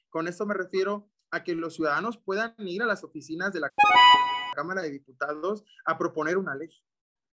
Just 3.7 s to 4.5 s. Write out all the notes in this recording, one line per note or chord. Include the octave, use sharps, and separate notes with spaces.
G#5
D#6
F#5
B5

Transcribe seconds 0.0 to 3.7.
Con esto me refiero a que los ciudadanos puedan ir a las oficinas de la